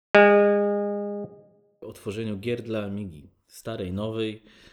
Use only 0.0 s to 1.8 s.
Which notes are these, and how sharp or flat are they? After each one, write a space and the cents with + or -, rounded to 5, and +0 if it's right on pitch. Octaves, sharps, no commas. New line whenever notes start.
G#3 -30